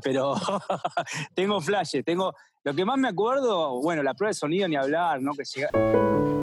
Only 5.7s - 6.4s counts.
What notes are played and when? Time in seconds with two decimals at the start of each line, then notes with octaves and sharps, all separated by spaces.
5.74 A2 C#5
5.94 G#3 B4
6.13 D3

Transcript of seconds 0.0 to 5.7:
pero tengo flashes, tengo... Lo que más me acuerdo, bueno, la prueba de sonido ni hablar, ¿no? Que